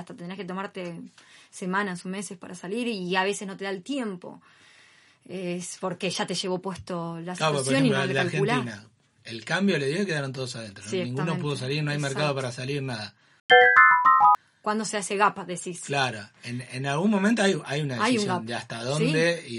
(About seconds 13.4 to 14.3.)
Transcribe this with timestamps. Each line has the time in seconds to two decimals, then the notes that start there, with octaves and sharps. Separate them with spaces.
13.50 B4 F#5 G6 A6 C7 G7
13.61 G6 G#6 B6
13.76 C6 D#6 E6 F#6 A6 C7
13.91 B5
14.05 C6 D#6 E6 A#6
14.20 G#5 B5 D#6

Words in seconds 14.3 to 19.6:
Cuando se hace gap, decís. Claro, en, en algún momento hay, hay una Hay un decisión de hasta dónde y